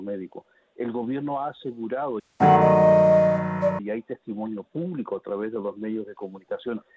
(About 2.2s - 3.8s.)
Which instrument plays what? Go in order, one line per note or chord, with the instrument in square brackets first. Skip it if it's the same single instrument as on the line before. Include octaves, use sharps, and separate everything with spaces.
[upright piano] G2 D#3 F#3 A3 [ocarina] F#5
[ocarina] D#5
D5